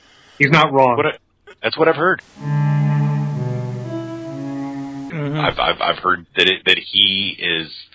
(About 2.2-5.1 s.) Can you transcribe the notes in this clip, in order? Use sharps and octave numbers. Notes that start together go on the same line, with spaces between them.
D3 G#3
B2 G3
E4
C#3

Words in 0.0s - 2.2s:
He's not wrong. What I, that's what I've heard.